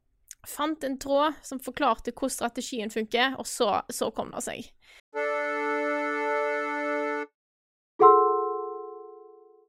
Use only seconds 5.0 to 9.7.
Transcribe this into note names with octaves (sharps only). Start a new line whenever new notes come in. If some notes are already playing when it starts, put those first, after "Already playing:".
D4 A4
F4 G#4 A4 F#5 C6 E6